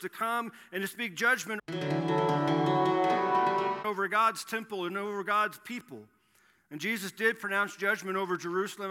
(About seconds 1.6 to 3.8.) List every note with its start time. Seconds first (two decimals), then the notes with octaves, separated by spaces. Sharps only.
1.68 E3 F#3
1.81 D3
1.90 E3
2.08 F#3 A4
2.18 E3
2.29 D3
2.47 E3 F#4
2.66 F#3
2.85 F#3
3.04 A3
3.10 G3 B3
3.35 A3
3.46 G3
3.58 A3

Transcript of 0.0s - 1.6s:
to come and to speak judgment